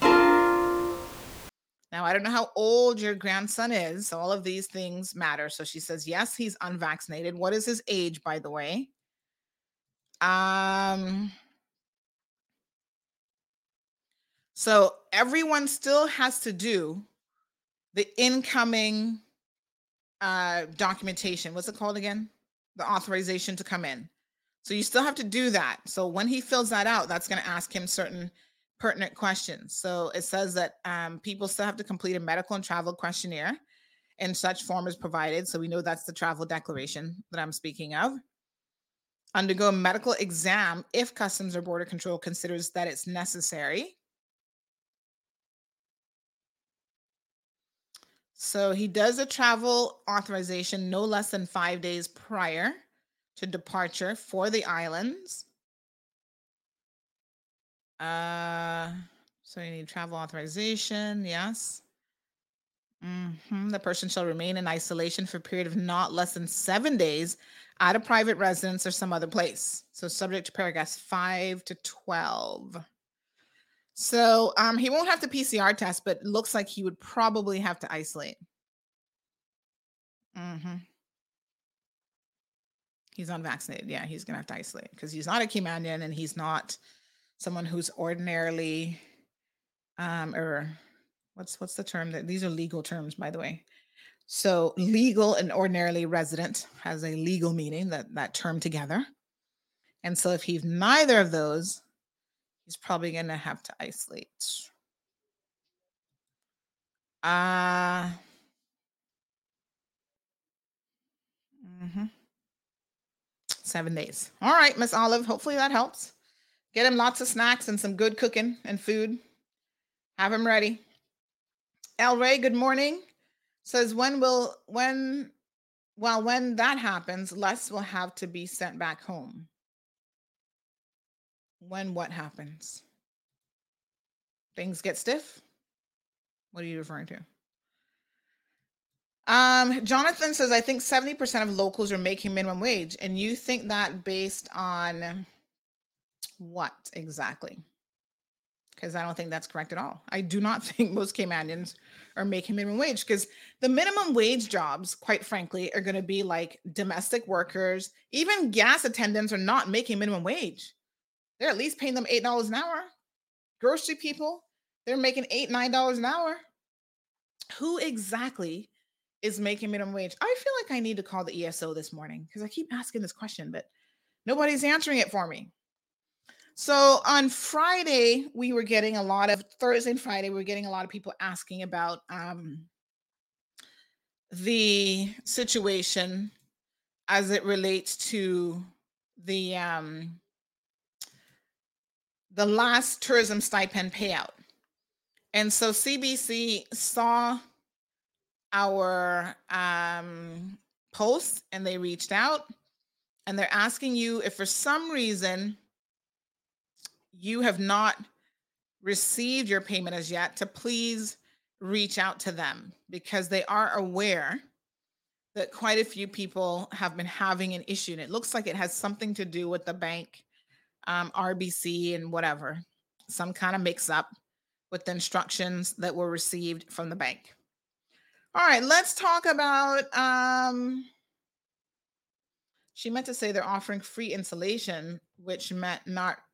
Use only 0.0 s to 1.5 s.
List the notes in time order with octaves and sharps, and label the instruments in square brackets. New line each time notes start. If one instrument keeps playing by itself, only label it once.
[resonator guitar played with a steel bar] C4 D4 F4 A#4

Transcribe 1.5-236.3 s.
Now, I don't know how old your grandson is. So all of these things matter. So she says, yes, he's unvaccinated. What is his age, by the way? Um, so everyone still has to do the incoming uh, documentation. What's it called again? The authorization to come in. So you still have to do that. So when he fills that out, that's going to ask him certain pertinent questions. So it says that um, people still have to complete a medical and travel questionnaire, and such form is provided. So we know that's the travel declaration that I'm speaking of. Undergo a medical exam if Customs or Border Control considers that it's necessary. So he does a travel authorization no less than five days prior to departure for the islands. Uh, so you need travel authorization. Yes. Mhm. The person shall remain in isolation for a period of not less than seven days at a private residence or some other place. So subject to paragraphs five to twelve. So um, he won't have to PCR test, but looks like he would probably have to isolate. Mm-hmm. He's unvaccinated. Yeah, he's gonna have to isolate because he's not a Caymanian and he's not someone who's ordinarily um or what's what's the term that these are legal terms by the way so legal and ordinarily resident has a legal meaning that that term together and so if he's neither of those he's probably going to have to isolate uh mhm. seven days all right miss olive hopefully that helps Get him lots of snacks and some good cooking and food. Have him ready. El Ray, good morning. Says when will when well when that happens, Les will have to be sent back home. When what happens? Things get stiff? What are you referring to? Um, Jonathan says, I think 70% of locals are making minimum wage. And you think that based on what exactly? Because I don't think that's correct at all. I do not think most Caymanians are making minimum wage because the minimum wage jobs, quite frankly, are going to be like domestic workers. Even gas attendants are not making minimum wage. They're at least paying them $8 an hour. Grocery people, they're making 8, $9 an hour. Who exactly is making minimum wage? I feel like I need to call the ESO this morning because I keep asking this question, but nobody's answering it for me. So on Friday, we were getting a lot of Thursday and Friday, we were getting a lot of people asking about um, the situation as it relates to the um, the last tourism stipend payout. And so CBC saw our um, post and they reached out and they're asking you if for some reason you have not received your payment as yet, to please reach out to them because they are aware that quite a few people have been having an issue. And it looks like it has something to do with the bank, um, RBC, and whatever, some kind of mix up with the instructions that were received from the bank. All right, let's talk about um she meant to say they're offering free insulation, which meant not